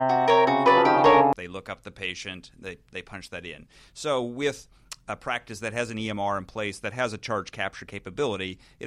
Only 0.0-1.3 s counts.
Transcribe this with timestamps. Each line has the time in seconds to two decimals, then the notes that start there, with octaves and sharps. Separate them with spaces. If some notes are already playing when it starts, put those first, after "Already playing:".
Already playing: C3
0.09 F#4
0.28 A#4 C#5
0.47 C#3 F#4
0.65 F#3 B4 D5
0.76 F3
0.85 D#3 G4
0.94 C#3
1.04 D3 A#4 C#5
1.14 C#3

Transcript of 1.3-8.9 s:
They look up the patient, they, they punch that in. So with a practice that has an EMR in place that has a charge capture capability, it